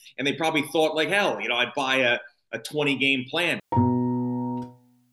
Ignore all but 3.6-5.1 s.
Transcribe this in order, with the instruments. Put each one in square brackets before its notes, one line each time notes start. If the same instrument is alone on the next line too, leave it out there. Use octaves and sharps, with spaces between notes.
[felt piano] B2 A#5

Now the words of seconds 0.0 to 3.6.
And they probably thought like, hell, you know, I'd buy a a 20 game plan.